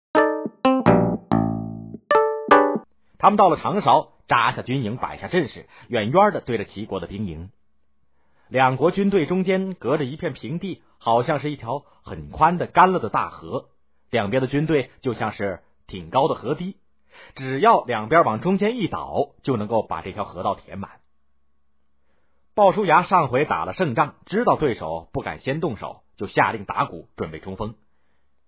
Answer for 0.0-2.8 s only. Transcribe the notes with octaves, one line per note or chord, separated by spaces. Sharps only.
D#4 A4 D5
C4
A#1 B2 G3
A1
A4 D5
D4 G4 G#4 B4 C#5 D5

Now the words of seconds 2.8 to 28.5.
他们到了长勺，扎下军营，摆下阵势，远远的对着齐国的兵营。两国军队中间隔着一片平地，好像是一条很宽的干了的大河。两边的军队就像是挺高的河堤，只要两边往中间一倒，就能够把这条河道填满。鲍叔牙上回打了胜仗，知道对手不敢先动手，就下令打鼓准备冲锋。